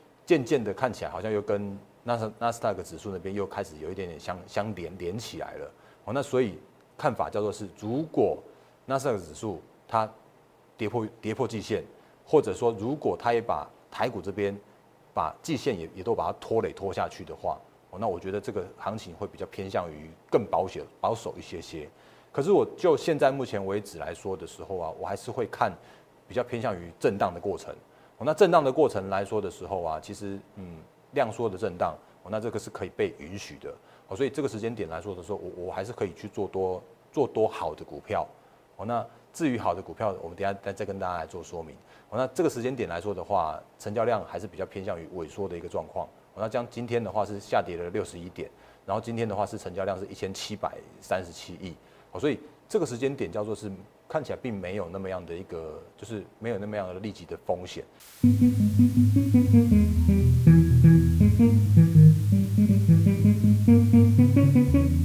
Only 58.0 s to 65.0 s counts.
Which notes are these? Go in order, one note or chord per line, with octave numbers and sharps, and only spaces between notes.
G#2 B3
B3
G#2
G#3
G#2
B3
G#2 B3
C#4
G#2
B3
G#2
A#3
E2 G#3
E2
G3
B2
E2 E3
B2
E3
E2
G#2 G#3
A#3
G#2
G#2
E3
G#2 D#3
G#2
G3
G#2
G#3
G#2 G3
E3
G#2
G3
G#2
G#3
G#2 G#3
G#2 A#3
G#2 A#3
C#3 B3
C#4
C#3
B3
E2
C#4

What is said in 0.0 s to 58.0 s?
渐渐的看起来好像又跟纳斯纳斯达克指数那边又开始有一点点相相连连起来了，哦，那所以看法叫做是，如果纳斯达克指数它跌破跌破季线，或者说如果它也把台股这边把季线也也都把它拖累拖下去的话。那我觉得这个行情会比较偏向于更保险、保守一些些。可是我就现在目前为止来说的时候啊，我还是会看比较偏向于震荡的过程。那震荡的过程来说的时候啊，其实嗯，量缩的震荡，那这个是可以被允许的。所以这个时间点来说的时候，我我还是可以去做多做多好的股票。哦，那至于好的股票，我们等下再再跟大家来做说明。哦，那这个时间点来说的话，成交量还是比较偏向于萎缩的一个状况。那将今天的话是下跌了六十一点，然后今天的话是成交量是一千七百三十七亿，哦，所以这个时间点叫做是看起来并没有那么样的一个，就是没有那么样的立即的风险，